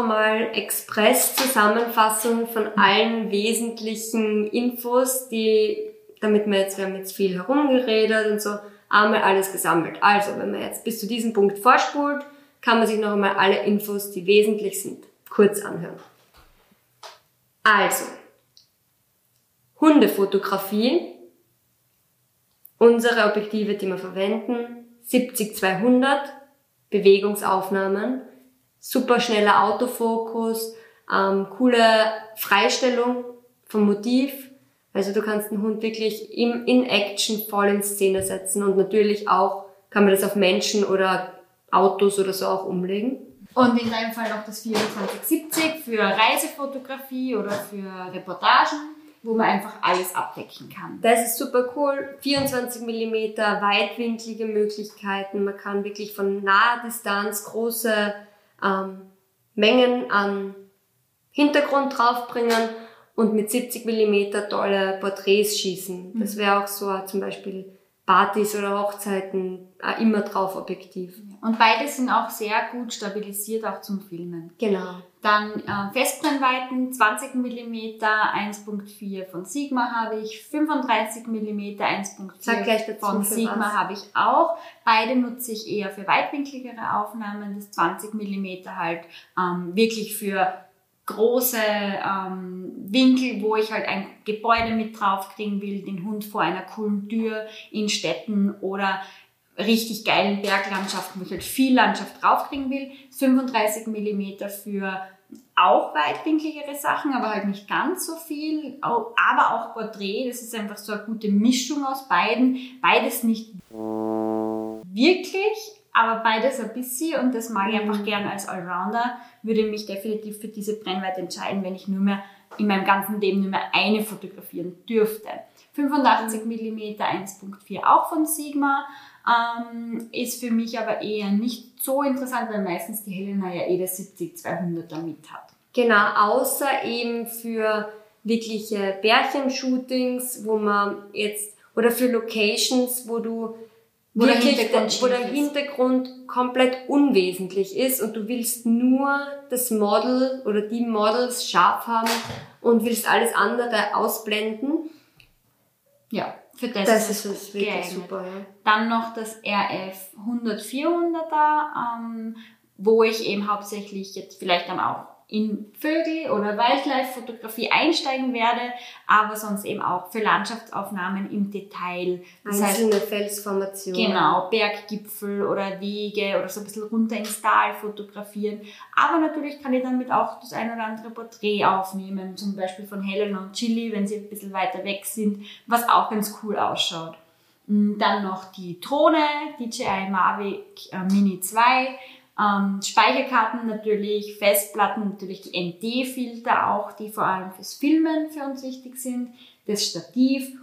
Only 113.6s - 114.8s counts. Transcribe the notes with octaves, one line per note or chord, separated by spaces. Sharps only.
A2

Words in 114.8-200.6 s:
wirklich, aber beides ein bisschen und das mag ich einfach mhm. gern als Allrounder. Würde mich definitiv für diese Brennweite entscheiden, wenn ich nur mehr in meinem ganzen Leben nur mehr eine fotografieren dürfte. 85 mm 1.4 auch von Sigma. Ähm, ist für mich aber eher nicht so interessant, weil meistens die Helena ja eh das 70-200er mit hat. Genau, außer eben für wirkliche Bärchenshootings, wo man jetzt, oder für Locations, wo du wo der, Hintergrund, wo der Hintergrund komplett unwesentlich ist und du willst nur das Model oder die Models scharf haben und willst alles andere ausblenden. Ja, für das, das ist es wirklich geeignet. super. Ja. Dann noch das RF 100-400er, ähm, wo ich eben hauptsächlich jetzt vielleicht dann auch in Vögel oder Wildlife-Fotografie einsteigen werde, aber sonst eben auch für Landschaftsaufnahmen im Detail. Das Einzelne heißt, Felsformationen. Genau, Berggipfel oder Wege oder so ein bisschen runter ins Tal fotografieren. Aber natürlich kann ich damit auch das ein oder andere Porträt aufnehmen, zum Beispiel von Helen und Chili, wenn sie ein bisschen weiter weg sind, was auch ganz cool ausschaut. Dann noch die Drohne, DJI Mavic äh, Mini 2 ähm, Speicherkarten natürlich, Festplatten, natürlich die ND-Filter auch, die vor allem fürs Filmen für uns wichtig sind, das Stativ